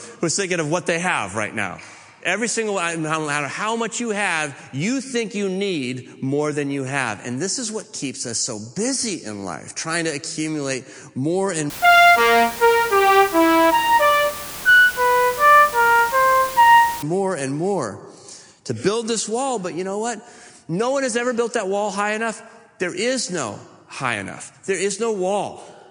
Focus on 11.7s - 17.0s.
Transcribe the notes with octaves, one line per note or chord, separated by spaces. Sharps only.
F5
A#3
A#4
G4
E4
A#5
D5
F#6
B4
D5
A#4
C5
A#5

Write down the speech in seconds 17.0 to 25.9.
more and more to build this wall. But you know what? No one has ever built that wall high enough. There is no high enough. There is no wall